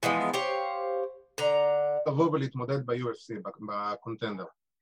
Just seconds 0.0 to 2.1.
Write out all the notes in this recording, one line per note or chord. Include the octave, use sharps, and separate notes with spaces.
E3 F3 G#3 B3
G4 C5 C#5 F5
D3 A#5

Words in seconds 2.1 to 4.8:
לבוא ולהתמודד ב-UFC, בקונטנדר.